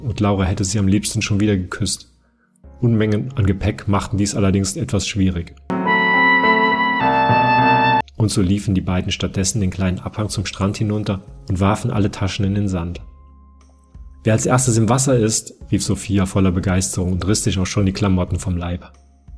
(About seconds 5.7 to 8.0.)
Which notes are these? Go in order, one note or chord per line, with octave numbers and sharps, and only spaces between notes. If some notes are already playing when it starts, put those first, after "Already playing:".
Already playing: A2 F#3 C4
A3 B5
C4
A3
A3
C2 A5
B2
C2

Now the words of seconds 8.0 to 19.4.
und so liefen die beiden stattdessen den kleinen Abhang zum Strand hinunter und warfen alle Taschen in den Sand. Wer als erstes im Wasser ist, rief Sophia voller Begeisterung und riss sich auch schon die Klamotten vom Leib.